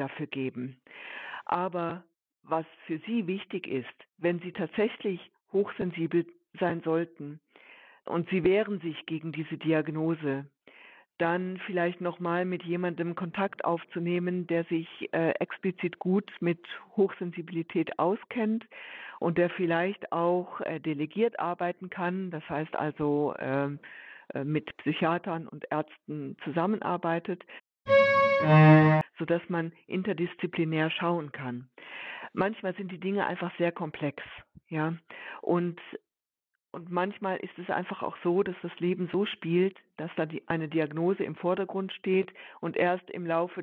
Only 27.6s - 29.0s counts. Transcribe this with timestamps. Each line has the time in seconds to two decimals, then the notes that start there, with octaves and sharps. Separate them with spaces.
27.90 C#5
28.46 D#3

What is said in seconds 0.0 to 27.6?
dafür geben. Aber was für Sie wichtig ist, wenn Sie tatsächlich hochsensibel sein sollten und Sie wehren sich gegen diese Diagnose, dann vielleicht nochmal mit jemandem Kontakt aufzunehmen, der sich äh, explizit gut mit Hochsensibilität auskennt und der vielleicht auch äh, delegiert arbeiten kann. Das heißt also äh, mit Psychiatern und Ärzten zusammenarbeitet,